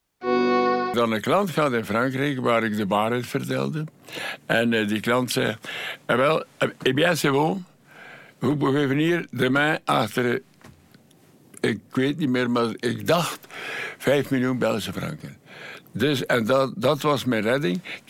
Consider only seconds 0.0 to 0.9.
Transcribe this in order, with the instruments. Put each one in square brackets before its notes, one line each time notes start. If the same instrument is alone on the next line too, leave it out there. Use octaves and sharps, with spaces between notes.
[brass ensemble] G1 B3 B4 [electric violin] F#4